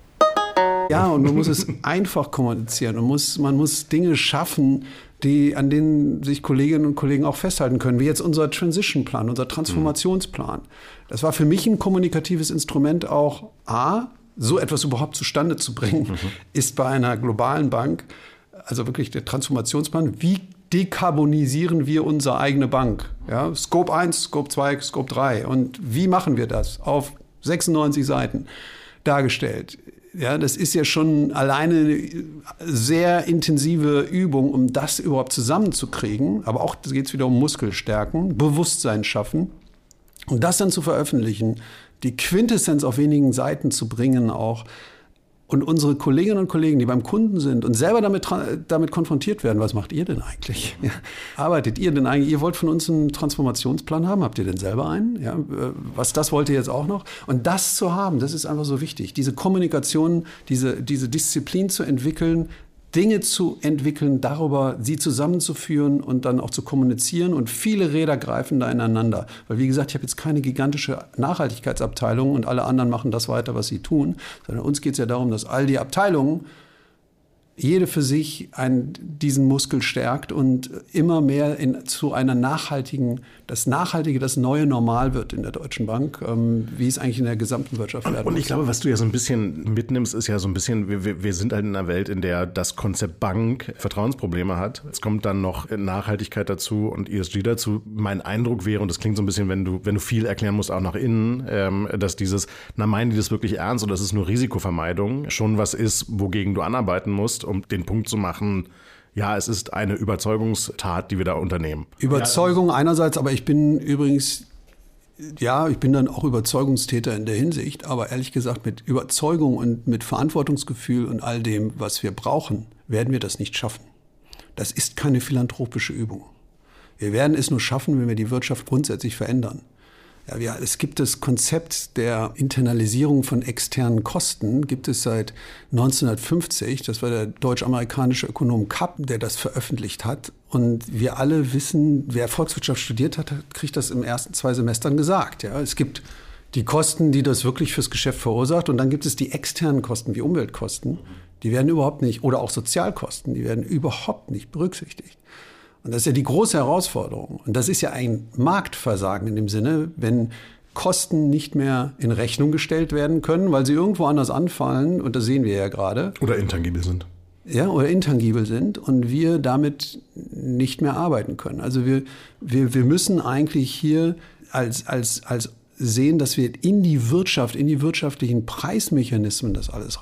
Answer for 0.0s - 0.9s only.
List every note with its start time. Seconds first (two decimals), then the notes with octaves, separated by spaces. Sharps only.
0.21 D#5
0.37 G#4
0.57 F#3